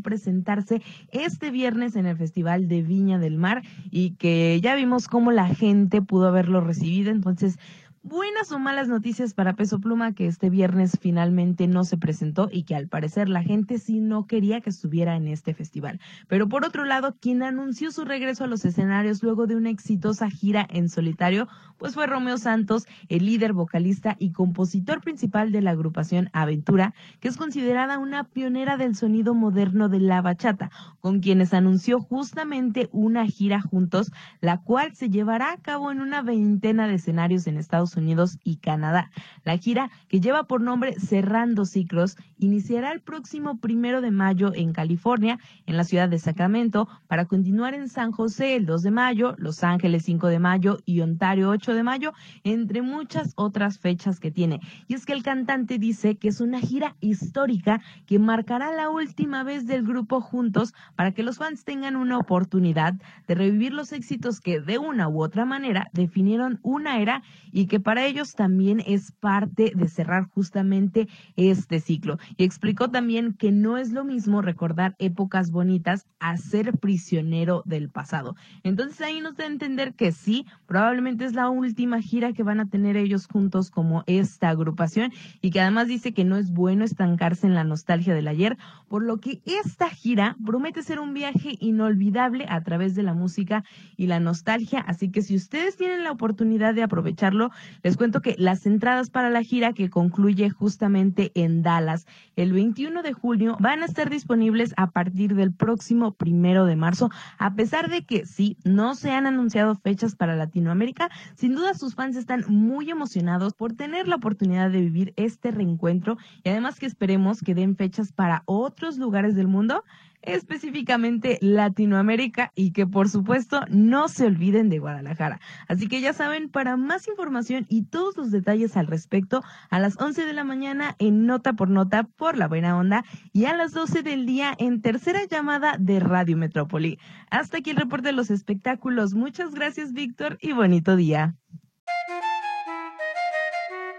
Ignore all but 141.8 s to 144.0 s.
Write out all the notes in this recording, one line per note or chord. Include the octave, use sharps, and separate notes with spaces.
F5
F4
A5
G#5
E4
D#5
F5
D#5
F5
F#4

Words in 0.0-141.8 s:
presentarse este viernes en el Festival de Viña del Mar y que ya vimos cómo la gente pudo haberlo recibido. Entonces, buenas o malas noticias para Peso Pluma que este viernes finalmente no se presentó y que al parecer la gente sí no quería que estuviera en este festival. Pero por otro lado, quien anunció su regreso a los escenarios luego de una exitosa gira en solitario, pues fue Romeo Santos, el líder vocalista y compositor principal de la agrupación Aventura, que es considerada una pionera del sonido moderno de la bachata, con quienes anunció justamente una gira juntos, la cual se llevará a cabo en una veintena de escenarios en Estados Unidos y Canadá. La gira, que lleva por nombre Cerrando Ciclos, iniciará el próximo primero de mayo en California, en la ciudad de Sacramento, para continuar en San José el 2 de mayo, Los Ángeles 5 de mayo y Ontario 8 de mayo, entre muchas otras fechas que tiene. Y es que el cantante dice que es una gira histórica que marcará la última vez del grupo juntos para que los fans tengan una oportunidad de revivir los éxitos que de una u otra manera definieron una era y que para ellos también es parte de cerrar justamente este ciclo. Y explicó también que no es lo mismo recordar épocas bonitas a ser prisionero del pasado. Entonces ahí nos da a entender que sí, probablemente es la última gira que van a tener ellos juntos como esta agrupación y que además dice que no es bueno estancarse en la nostalgia del ayer, por lo que esta gira promete ser un viaje inolvidable a través de la música y la nostalgia, así que si ustedes tienen la oportunidad de aprovecharlo, les cuento que las entradas para la gira que concluye justamente en Dallas el 21 de junio van a estar disponibles a partir del próximo primero de marzo, a pesar de que sí, no se han anunciado fechas para Latinoamérica, sin duda sus fans están muy emocionados por tener la oportunidad de vivir este reencuentro y además que esperemos que den fechas para otros lugares del mundo específicamente Latinoamérica y que por supuesto no se olviden de Guadalajara. Así que ya saben, para más información y todos los detalles al respecto, a las 11 de la mañana en Nota por Nota por la Buena Onda y a las 12 del día en tercera llamada de Radio Metrópoli. Hasta aquí el reporte de los espectáculos. Muchas gracias Víctor y bonito día.